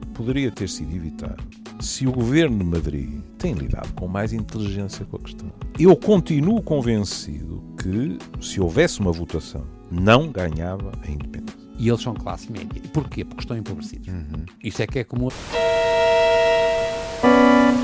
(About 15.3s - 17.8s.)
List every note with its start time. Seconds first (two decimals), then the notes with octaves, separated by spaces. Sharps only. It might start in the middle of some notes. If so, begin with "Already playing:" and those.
15.50 A#4 E5
17.23 B3 C#4 D5 B5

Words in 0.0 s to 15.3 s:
poderia ter sido evitado se o governo de Madrid tem lidado com mais inteligência com a questão. Eu continuo convencido que, se houvesse uma votação, não ganhava a independência. E eles são classe média. Porquê? Porque estão empobrecidos. Uhum. Isso é que é comum